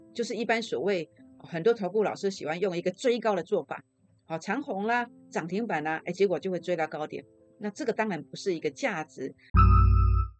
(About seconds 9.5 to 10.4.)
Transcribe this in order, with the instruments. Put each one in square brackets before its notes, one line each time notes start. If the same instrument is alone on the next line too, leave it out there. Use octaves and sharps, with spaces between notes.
[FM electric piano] A#1 F#2 D#6 E6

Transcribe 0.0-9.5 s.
就是一般所谓很多投顾老师喜欢用一个追高的做法。好长红啦，涨停板啦，哎，结果就会追到高点。那这个当然不是一个价值